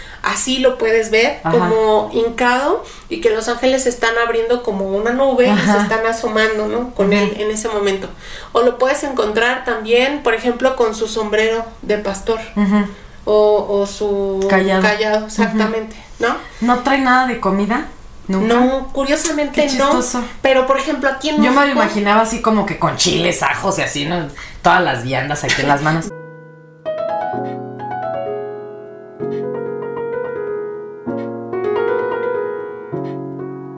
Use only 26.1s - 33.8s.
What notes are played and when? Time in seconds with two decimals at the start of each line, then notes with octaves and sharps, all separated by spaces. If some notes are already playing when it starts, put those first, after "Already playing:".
Already playing: D#3 B4
26.86 D#5
26.98 E5
27.09 G#5
27.21 F#5
27.33 B2 G#3 C#4
27.79 G#5
27.91 F#5
28.02 E5
28.14 C#5
28.26 G#4
29.20 C#3 F#3 A#3 G#4
29.31 G#4
29.43 B4
29.54 A#4
29.66 G#4
29.82 A#4
29.97 A#4
30.13 B4
30.24 A#4
30.36 G#4
30.47 G#4
31.06 A#2 A#3 C#4
31.53 F#4
31.64 G#4
31.76 A#4
31.88 B4
31.99 B4
32.11 A#4
32.23 B4
32.34 G#4
32.92 C#3 F#3 C#4 E4
33.39 F#4